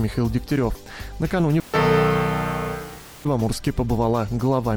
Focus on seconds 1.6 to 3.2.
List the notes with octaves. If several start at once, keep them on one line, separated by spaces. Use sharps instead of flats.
B1 D#3 A4